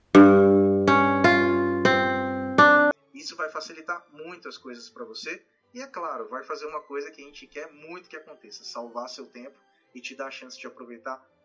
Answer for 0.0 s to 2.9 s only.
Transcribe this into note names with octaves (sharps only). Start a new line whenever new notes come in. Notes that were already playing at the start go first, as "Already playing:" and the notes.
G2
C#4
F4
C4
D4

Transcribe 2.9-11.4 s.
Isso vai facilitar muitas coisas para você e, é claro, vai fazer uma coisa que a gente quer muito que aconteça: salvar seu tempo e te dar a chance de aproveitar